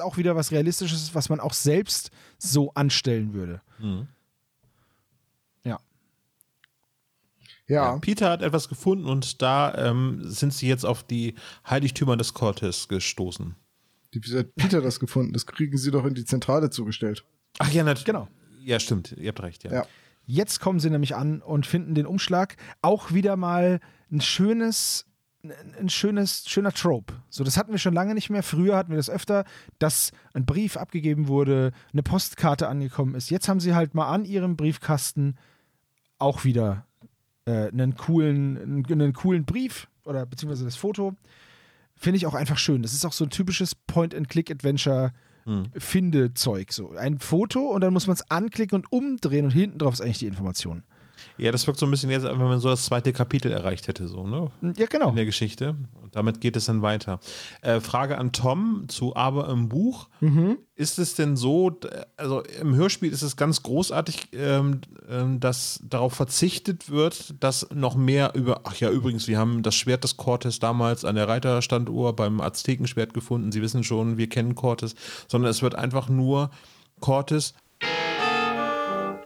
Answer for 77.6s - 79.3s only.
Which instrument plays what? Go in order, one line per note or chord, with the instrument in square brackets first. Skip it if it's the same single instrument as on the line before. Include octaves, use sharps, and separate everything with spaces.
[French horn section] E3 [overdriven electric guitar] G#4 A#4
[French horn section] C#3 A#3 [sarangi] A4 [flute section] F#5 D#6
[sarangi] D4 [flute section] D6
[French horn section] E2 G2 G3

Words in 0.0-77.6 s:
auch wieder was Realistisches, was man auch selbst so anstellen würde. Ja. Ja, Peter hat etwas gefunden und da ähm, sind sie jetzt auf die Heiligtümer des Cortes gestoßen. wie hat Peter das gefunden? Das kriegen sie doch in die Zentrale zugestellt. Ach ja, natürlich. Genau. Ja, stimmt. Ihr habt recht, ja. Ja. Jetzt kommen sie nämlich an und finden den Umschlag. Auch wieder mal ein schönes, ein schönes, schöner Trope. So, das hatten wir schon lange nicht mehr. Früher hatten wir das öfter, dass ein Brief abgegeben wurde, eine Postkarte angekommen ist. Jetzt haben sie halt mal an ihrem Briefkasten auch wieder äh, einen coolen, einen, coolen Brief oder beziehungsweise das Foto. Finde ich auch einfach schön. Das ist auch so ein typisches Finde-Zeug. So ein Foto und dann muss man es anklicken und umdrehen und hinten drauf ist eigentlich die Information. Ja, das wirkt so ein bisschen jetzt, als wenn man so das zweite Kapitel erreicht hätte, so, ne? Ja, genau. In der Geschichte. Und damit geht es dann weiter. Äh, Frage an Tom zu Aber im Buch. Ist es denn so, also im Hörspiel ist es ganz großartig, ähm, ähm, dass darauf verzichtet wird, dass noch mehr über, ach ja, übrigens, wir haben das Schwert des Cortes damals an der Reiterstanduhr beim Aztekenschwert gefunden. Sie wissen schon, wir kennen Cortes, sondern es wird einfach nur Cortes,